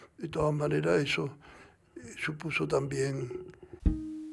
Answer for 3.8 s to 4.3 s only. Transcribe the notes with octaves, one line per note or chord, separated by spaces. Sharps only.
D#4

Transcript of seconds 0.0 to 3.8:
de todas maneras eso eh, supuso también